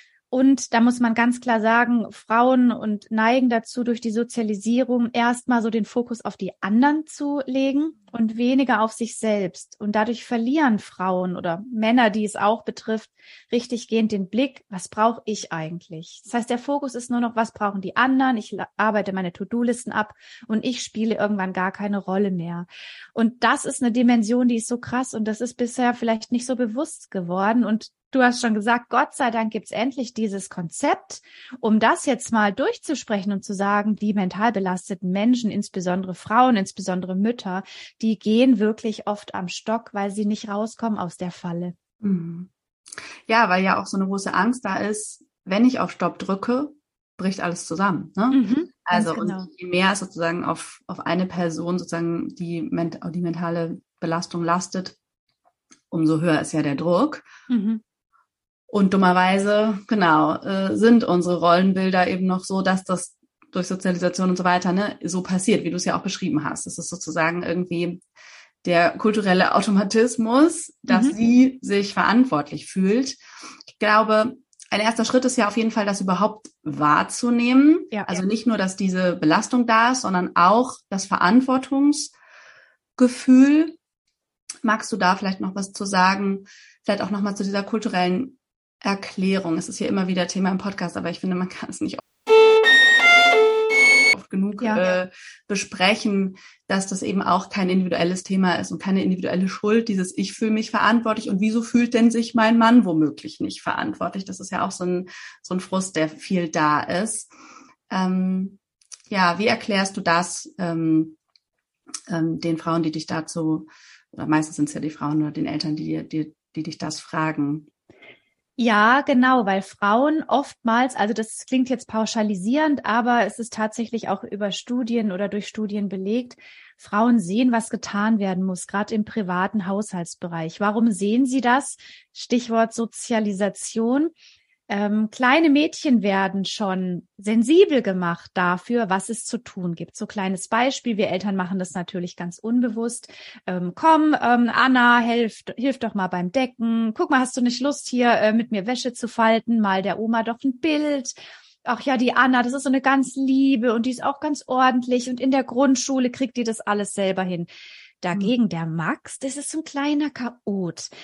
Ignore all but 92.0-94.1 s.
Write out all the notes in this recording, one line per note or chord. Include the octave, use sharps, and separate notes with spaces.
A4
A#6
F5
A4
C#7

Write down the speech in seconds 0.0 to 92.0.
Und da muss man ganz klar sagen, Frauen und neigen dazu, durch die Sozialisierung erstmal so den Fokus auf die anderen zu legen und weniger auf sich selbst. Und dadurch verlieren Frauen oder Männer, die es auch betrifft, richtig gehend den Blick, was brauche ich eigentlich? Das heißt, der Fokus ist nur noch, was brauchen die anderen? Ich arbeite meine To-Do-Listen ab und ich spiele irgendwann gar keine Rolle mehr. Und das ist eine Dimension, die ist so krass und das ist bisher vielleicht nicht so bewusst geworden. Und Du hast schon gesagt, Gott sei Dank gibt's endlich dieses Konzept, um das jetzt mal durchzusprechen und zu sagen, die mental belasteten Menschen, insbesondere Frauen, insbesondere Mütter, die gehen wirklich oft am Stock, weil sie nicht rauskommen aus der Falle. Mhm. Ja, weil ja auch so eine große Angst da ist, wenn ich auf Stopp drücke, bricht alles zusammen. Ne? Mhm, also genau. und je mehr sozusagen auf, auf eine Person sozusagen die, die mentale Belastung lastet, umso höher ist ja der Druck. Mhm. Und dummerweise, genau, äh, sind unsere Rollenbilder eben noch so, dass das durch Sozialisation und so weiter ne, so passiert, wie du es ja auch beschrieben hast. Das ist sozusagen irgendwie der kulturelle Automatismus, dass mhm. sie sich verantwortlich fühlt. Ich glaube, ein erster Schritt ist ja auf jeden Fall, das überhaupt wahrzunehmen. Ja, also ja. nicht nur, dass diese Belastung da ist, sondern auch das Verantwortungsgefühl. Magst du da vielleicht noch was zu sagen? Vielleicht auch nochmal zu dieser kulturellen Erklärung. Es ist ja immer wieder Thema im Podcast, aber ich finde, man kann es nicht